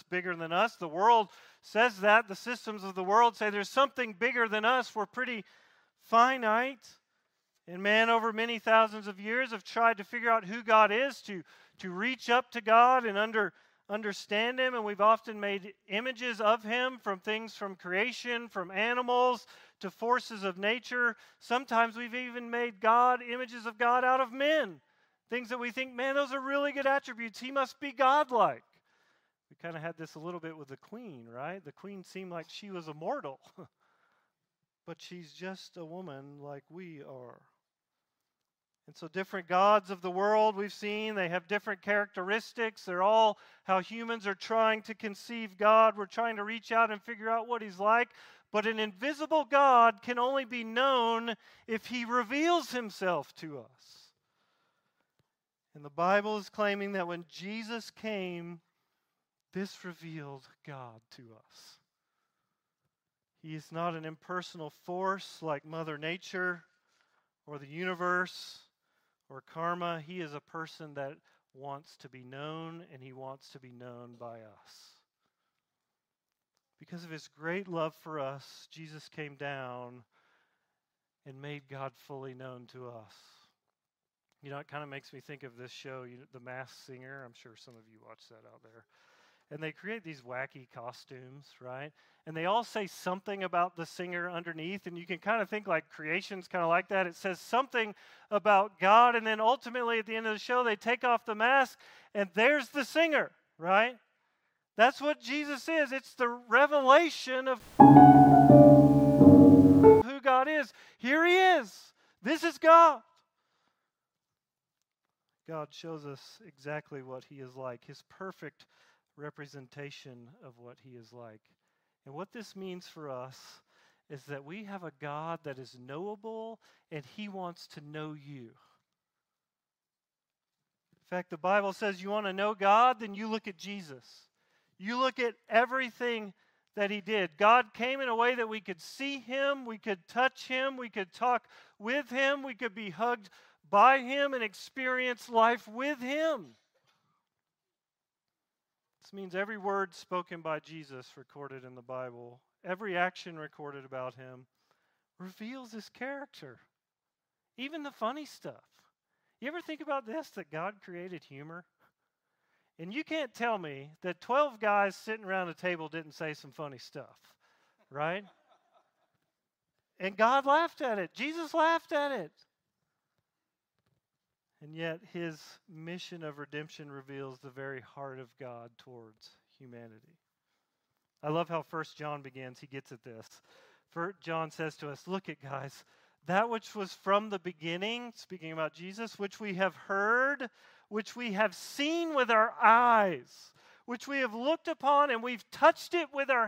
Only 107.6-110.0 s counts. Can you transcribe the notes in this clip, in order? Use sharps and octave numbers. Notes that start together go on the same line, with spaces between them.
D2 C#3 G#5
F#5
F#5
F#5
F5
D2 C#3 D5
G#1 F#2 D3
A4